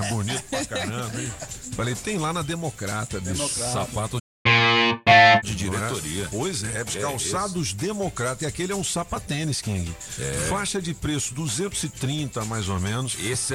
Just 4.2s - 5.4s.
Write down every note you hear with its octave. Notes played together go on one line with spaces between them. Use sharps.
A#2
A2 A3 F5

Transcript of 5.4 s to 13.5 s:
de diretoria. É? Pois é, É, calçados Democrata. E aquele é um sapatênis, King. É. Faixa de preço 230 mais ou menos. Esse,